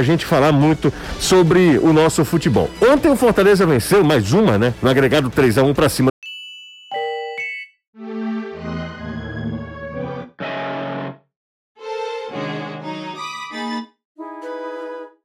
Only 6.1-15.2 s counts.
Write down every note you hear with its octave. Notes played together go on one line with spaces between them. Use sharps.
E7 F#7
A#4 D5 G5 B6 F#7
B6 C#7 E7
A3 G4
E2 D#5 C6 F#6
D#2 A2 G#6
C#5
F2 C#3 B3 B4 G5 D6
F#2 C#3 D#5 E5 G#5
A4 A#4 C5 A5
C3 D#3 G#3 C#4 D4 F#4
F#3 D#4
B5 D6 D#6 B6
A#3 D#4 G#4 B5 A6
D#4 E4 G#4
B4